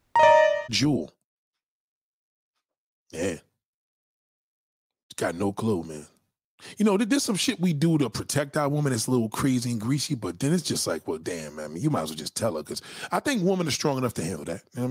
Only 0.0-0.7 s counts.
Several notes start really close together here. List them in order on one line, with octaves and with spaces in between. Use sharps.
A#5 D#5 D5